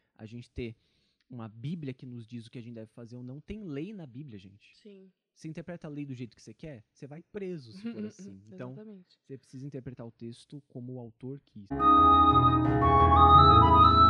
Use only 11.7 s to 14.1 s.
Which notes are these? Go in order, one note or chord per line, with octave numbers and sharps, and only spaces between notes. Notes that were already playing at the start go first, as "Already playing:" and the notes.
Already playing: C#2 C#4
D#4 D#6
E2
D#4
B2
D#4
C#2
E2 C#6
E2
C#6
C#4 D#6
D#6
C#3
E6
A2 D#6
B5
A2
D#6
A3 E6